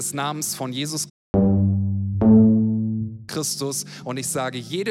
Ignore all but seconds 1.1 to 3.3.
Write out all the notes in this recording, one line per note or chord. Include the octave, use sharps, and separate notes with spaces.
G2
A2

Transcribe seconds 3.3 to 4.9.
Christus und ich sage, jede